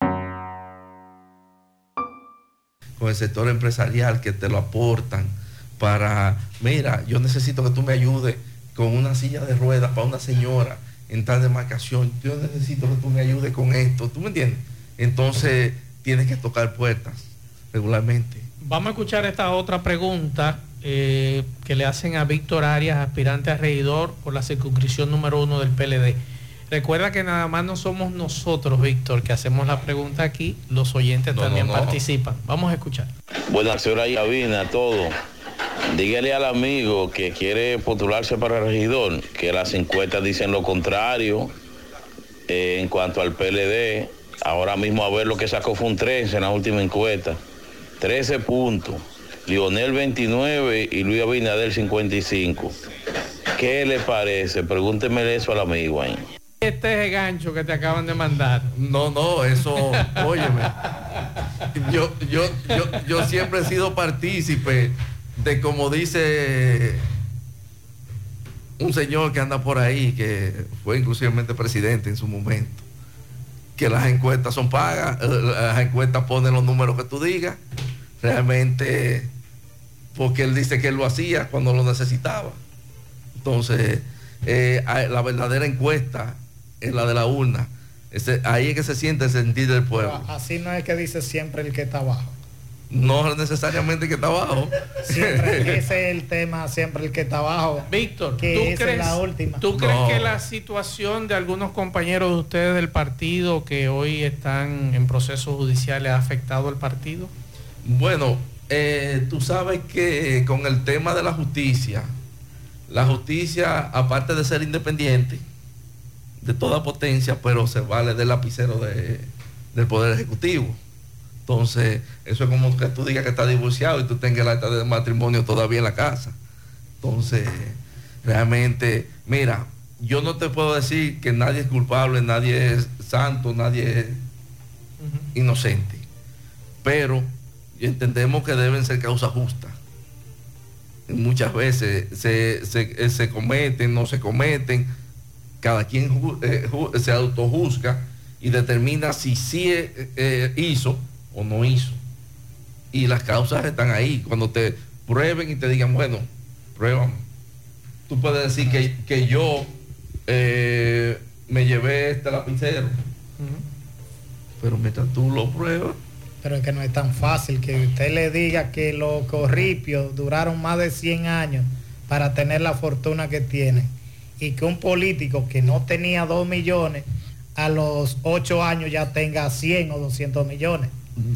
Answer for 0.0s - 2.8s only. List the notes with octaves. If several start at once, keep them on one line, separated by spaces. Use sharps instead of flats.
F#2
D6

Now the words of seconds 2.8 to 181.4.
con el sector empresarial que te lo aportan para, mira, yo necesito que tú me ayudes con una silla de ruedas para una señora en tal demarcación, yo necesito que tú me ayudes con esto, ¿tú me entiendes? Entonces tienes que tocar puertas regularmente. Vamos a escuchar esta otra pregunta eh, que le hacen a Víctor Arias, aspirante a regidor por la circunscripción número uno del PLD. Recuerda que nada más no somos nosotros, Víctor, que hacemos la pregunta aquí, los oyentes también participan. Vamos a escuchar. Buenas, señora Yavina, todo. Dígale al amigo que quiere postularse para regidor, que las encuestas dicen lo contrario eh, en cuanto al PLD. Ahora mismo a ver lo que sacó fue un 13 en la última encuesta. 13 puntos. Lionel 29 y Luis Abinader 55. ¿Qué le parece? Pregúnteme eso al amigo ahí. Este es el gancho que te acaban de mandar. No, no, eso, óyeme. Yo, yo, yo, yo siempre he sido partícipe de como dice un señor que anda por ahí, que fue inclusivamente presidente en su momento, que las encuestas son pagas, las encuestas ponen los números que tú digas. Realmente porque él dice que él lo hacía cuando lo necesitaba. Entonces, eh, la verdadera encuesta es la de la urna. ahí es que se siente el sentir del pueblo. así no es que dice siempre el que está abajo. No necesariamente el que está abajo. Siempre ese es el tema, siempre el que está abajo. Víctor, que ¿tú crees, la última. ¿tú crees que la situación de algunos compañeros de ustedes del partido que hoy están en proceso judicial le ha afectado al partido? Bueno, eh, tú sabes que con el tema de la justicia, la justicia, aparte de ser independiente, de toda potencia, pero se vale del lapicero del Poder Ejecutivo. Entonces, eso es como que tú digas que estás divorciado y tú tengas el acta de matrimonio todavía en la casa. Entonces, realmente, mira, yo no te puedo decir que nadie es culpable, nadie es santo, nadie es inocente. Pero entendemos que deben ser causas justas. Muchas veces se, eh, se, cometen, no se cometen, cada quien eh, se autojuzga y determina si sí eh, hizo o no hizo. Y las causas están ahí. Cuando te prueben y te digan, bueno, pruébame. Tú puedes decir que, yo me llevé este lapicero. Pero mientras tú lo pruebas, Pero es que no es tan fácil que usted le diga que los corripios duraron más de 100 años para tener la fortuna que tienen y que un político que no tenía 2 millones a los 8 años ya tenga 100 o 200 millones.